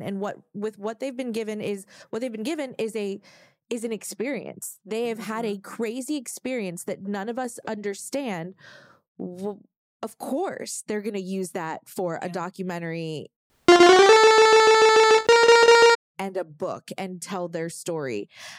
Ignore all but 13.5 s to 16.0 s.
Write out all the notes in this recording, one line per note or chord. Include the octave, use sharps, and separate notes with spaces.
F4
F4
F#4
G4
A4
A#4
A#4
A#4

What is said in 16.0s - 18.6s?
and a book and tell their story.